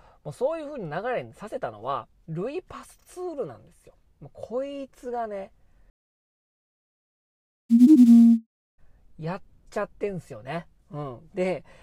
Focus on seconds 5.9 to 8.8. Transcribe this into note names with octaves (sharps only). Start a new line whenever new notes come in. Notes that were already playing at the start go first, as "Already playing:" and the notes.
A#3
B3
D#4
B3
A#3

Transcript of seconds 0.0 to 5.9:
もうそういう風に流れにさせたのは、ルイ・パスツールなんですよ。もうこいつがね、